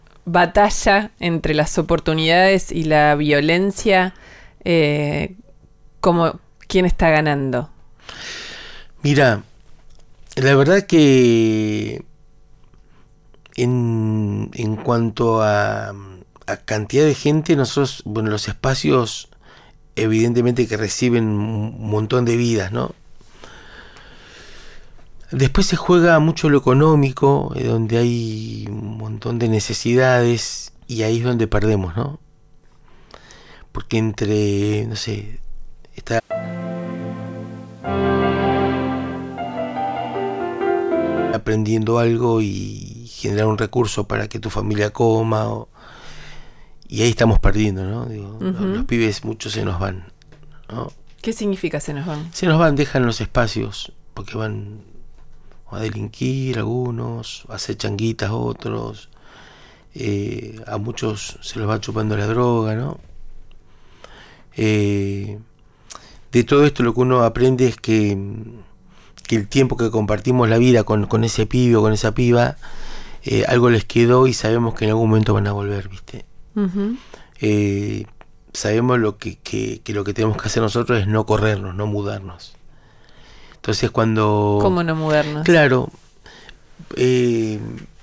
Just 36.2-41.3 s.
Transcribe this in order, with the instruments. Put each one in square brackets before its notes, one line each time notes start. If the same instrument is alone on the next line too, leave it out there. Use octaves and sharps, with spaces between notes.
[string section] A2 F3 C4 [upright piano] E5
[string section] F2 C3 G3 C4 E4 [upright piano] F5
[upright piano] F5
F5
G5
[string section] B2 B3 D4 [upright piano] F5
[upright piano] E5
G5
F5
G4
F4
G4
F4
[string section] F2 D3 A3 C4 [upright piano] E4
[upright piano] F4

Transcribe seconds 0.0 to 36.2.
batalla entre las oportunidades y la violencia, eh, como, ¿quién está ganando? Mira, la verdad que en, en cuanto a, a cantidad de gente, nosotros, bueno, los espacios evidentemente que reciben un montón de vidas, ¿no? Después se juega mucho lo económico, eh, donde hay un montón de necesidades y ahí es donde perdemos, ¿no? Porque entre, no sé, estar